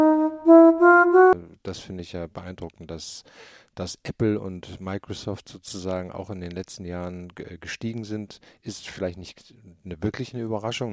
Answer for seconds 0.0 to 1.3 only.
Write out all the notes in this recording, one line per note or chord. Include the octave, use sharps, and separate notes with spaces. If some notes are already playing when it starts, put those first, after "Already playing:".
Already playing: D#4
E4
F4
F#4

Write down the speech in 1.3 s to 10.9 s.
äh, das finde ich ja beeindruckend, dass, dass Apple und Microsoft sozusagen auch in den letzten Jahren gestiegen sind, ist vielleicht nicht eine wirklich eine Überraschung.